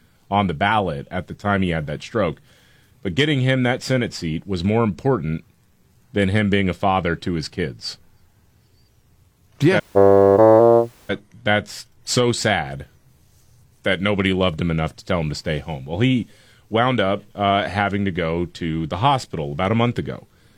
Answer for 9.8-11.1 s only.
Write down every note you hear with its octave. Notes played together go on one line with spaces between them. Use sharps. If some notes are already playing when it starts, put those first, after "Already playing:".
G2
A2
A#2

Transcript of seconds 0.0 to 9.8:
on the ballot at the time he had that stroke. But getting him that Senate seat was more important than him being a father to his kids. Yeah.